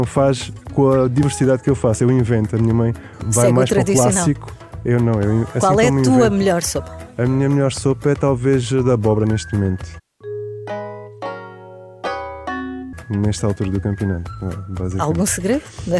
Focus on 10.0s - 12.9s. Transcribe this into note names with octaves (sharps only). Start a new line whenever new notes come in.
A2 G#4
G#3 B4
F#3 C#4 A#4
D#2 G4 B4 C#5 D#6
C4 F#4 A6